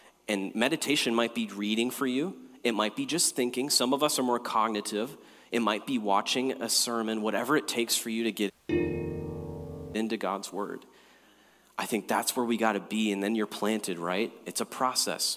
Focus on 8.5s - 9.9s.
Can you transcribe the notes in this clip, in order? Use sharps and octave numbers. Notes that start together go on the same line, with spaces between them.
F1 D#2 D#3 F4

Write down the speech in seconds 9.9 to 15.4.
into God's Word. I think that's where we got to be, and then you're planted, right? It's a process.